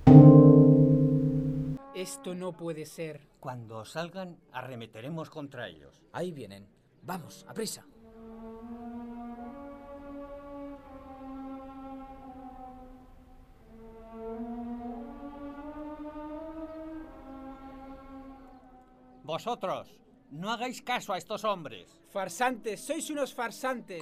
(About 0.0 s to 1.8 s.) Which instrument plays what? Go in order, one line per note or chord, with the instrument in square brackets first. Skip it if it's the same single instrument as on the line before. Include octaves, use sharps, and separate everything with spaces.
[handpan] D3 D#3 C4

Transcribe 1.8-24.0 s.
Esto no puede ser. Cuando salgan, arremeteremos contra ellos. Ahí vienen. Vamos, a prisa. Vosotros, no hagáis caso a estos hombres. Farsantes, sois unos farsantes.